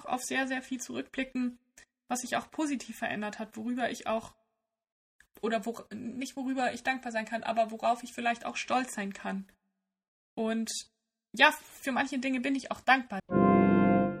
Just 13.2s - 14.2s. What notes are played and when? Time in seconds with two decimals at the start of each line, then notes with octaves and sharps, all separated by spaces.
13.31 G1 C2 F3 F4 C5